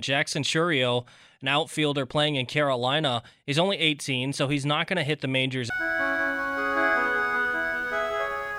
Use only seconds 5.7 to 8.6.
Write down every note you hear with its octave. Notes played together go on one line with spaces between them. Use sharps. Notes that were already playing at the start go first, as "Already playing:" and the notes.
Already playing: F#5
E4
C#4
C#4
C#4
G#4
E4 F#5
B3
G#4
B3
E4
B3
G#4 E5
G#4
C#5
G#4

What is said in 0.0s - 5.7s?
Jackson Chourio, an outfielder playing in Carolina, is only 18, so he's not going to hit the majors